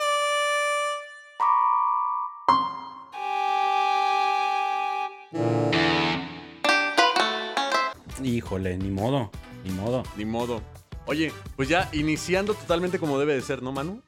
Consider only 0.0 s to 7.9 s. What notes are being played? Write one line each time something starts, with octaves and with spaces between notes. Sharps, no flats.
D5
A#5 B5 C#6 D6
C6
G4 G#5
A#2 D3 E3
E2 E4
D4 G4
F4 B4 B5
A3 F#4
C#4
C5 E5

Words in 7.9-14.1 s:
Híjole, ni modo, ni modo. ni modo. Oye, pues ya iniciando totalmente como debe de ser, ¿no, Manu?